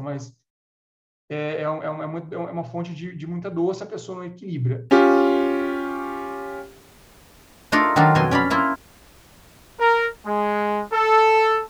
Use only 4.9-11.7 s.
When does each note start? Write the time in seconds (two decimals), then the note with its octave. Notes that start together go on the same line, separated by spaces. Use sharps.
4.91 C#4 F4 G4
7.72 A3 D4 D#4 F4 A4 A#4
7.96 D#3 F#3 D4 F4
8.15 F2 B2 F#3 G#5 C6
8.31 C#4 D5 F5 B5
8.50 A#3 E4 F4
9.80 A#4
10.26 G#3
10.93 A4